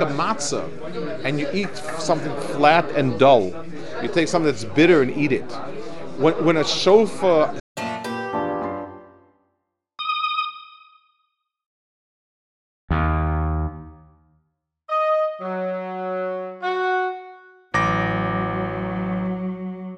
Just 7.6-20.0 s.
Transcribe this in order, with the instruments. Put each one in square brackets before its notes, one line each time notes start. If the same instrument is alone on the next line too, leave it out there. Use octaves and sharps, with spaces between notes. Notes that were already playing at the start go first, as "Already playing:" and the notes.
[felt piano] F#2 A#2 [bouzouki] F3 A3 D4
[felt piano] A#2 [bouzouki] G4 [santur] B4
[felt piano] A#1 E2 [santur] D4 F4
[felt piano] F#2 A5 C6
[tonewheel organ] D#6
[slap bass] D#2
[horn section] D#5
F#3
F#4
[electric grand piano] A1 D6 A#6 [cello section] F#3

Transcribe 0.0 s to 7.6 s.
a matzah and you eat something flat and dull. You take something that's bitter and eat it when, when a shofar